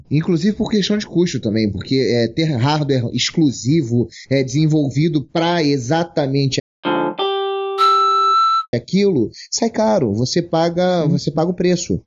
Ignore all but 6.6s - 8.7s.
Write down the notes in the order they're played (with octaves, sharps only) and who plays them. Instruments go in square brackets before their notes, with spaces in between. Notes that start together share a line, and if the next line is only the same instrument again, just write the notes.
[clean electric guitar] G#2 D3 F3
G4
[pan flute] E6